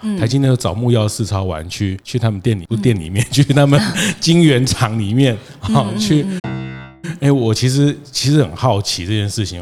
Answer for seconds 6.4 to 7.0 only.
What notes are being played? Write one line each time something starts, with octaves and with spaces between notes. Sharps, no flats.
C2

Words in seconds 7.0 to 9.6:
哎，我其实其实很好奇这件事情。